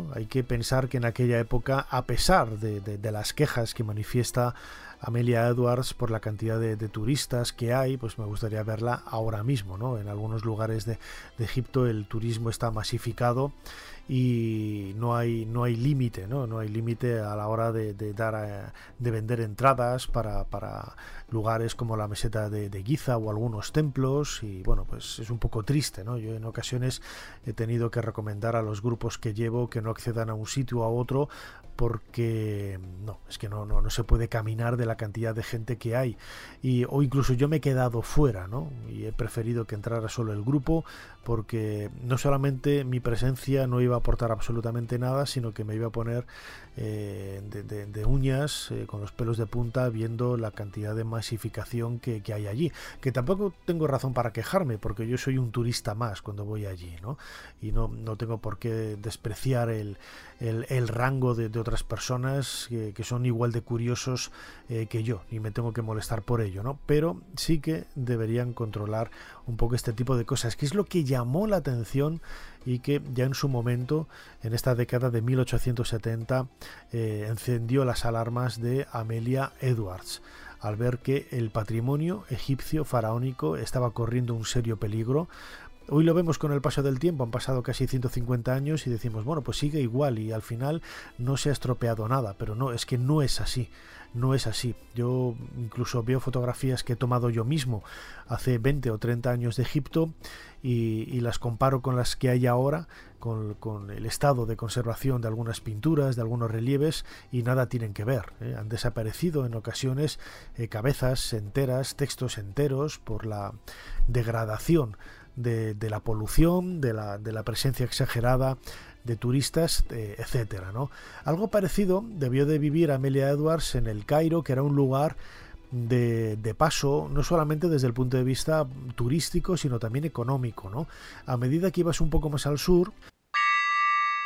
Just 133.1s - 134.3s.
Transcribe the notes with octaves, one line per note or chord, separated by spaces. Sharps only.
D6 G#6 A#6 B6 C#7 F7